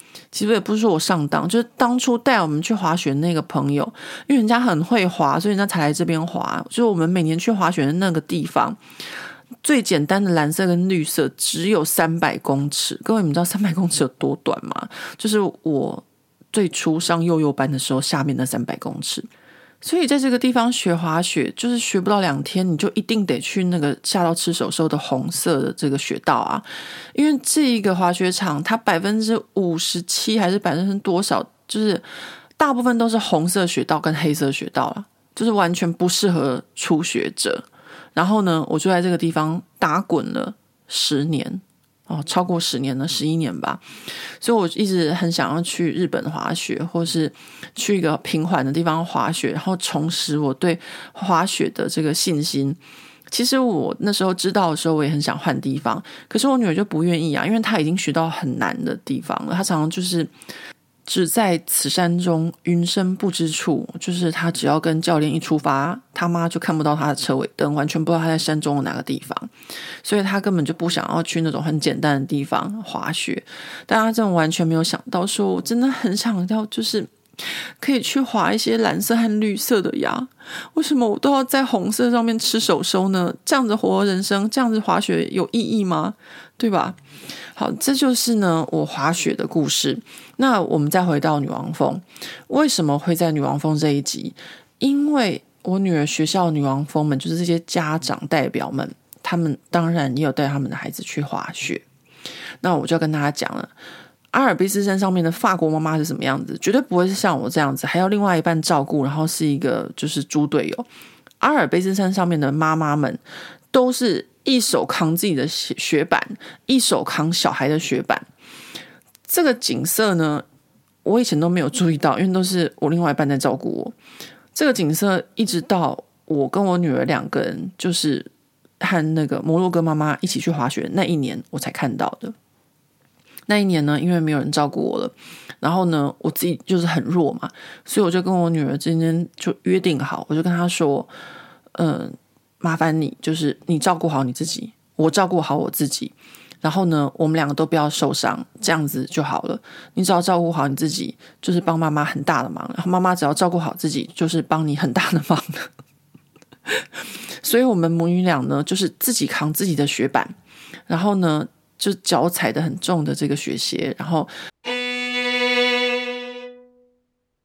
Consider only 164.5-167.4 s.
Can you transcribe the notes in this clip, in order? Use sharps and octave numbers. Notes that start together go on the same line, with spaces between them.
B3 B4